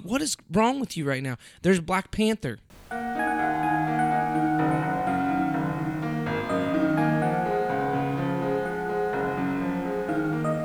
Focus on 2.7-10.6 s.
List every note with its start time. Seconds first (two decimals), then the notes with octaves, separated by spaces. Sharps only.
2.91 A#3 F#5
3.15 D#4 G#5
3.27 F#5
3.39 D#2
3.63 D#3 G#5
3.87 A#3
3.99 F#5
4.11 D#4
4.34 D#3 F#5
4.59 F#1
4.71 F#5
4.82 F#1
5.07 F#2 F5
5.30 D#3
5.54 F#1
5.78 D#3
6.02 A#3
6.26 G#1
6.49 F#2 D#5
6.74 D#3
6.97 A#3 G#5
7.22 F3 F#5
7.46 G#3
7.69 C#2
7.93 C#3
8.17 F3
8.41 G#3
8.65 F3 F#5
8.89 G#3
9.13 F#1
9.37 F#2
9.61 F3
9.85 G#3
10.08 D#3 F5
10.33 A#3
10.44 D#5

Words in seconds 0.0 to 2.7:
What is wrong with you right now? There's Black Panther.